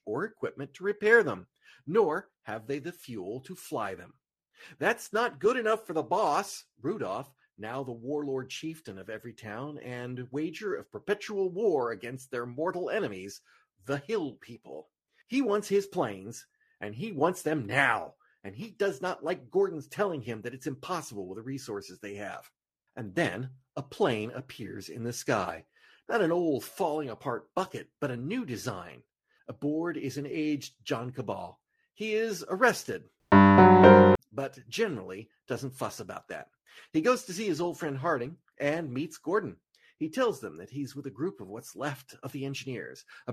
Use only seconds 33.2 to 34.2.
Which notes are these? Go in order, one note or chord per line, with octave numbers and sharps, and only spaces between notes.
G2
F#3
G2 A#4 C5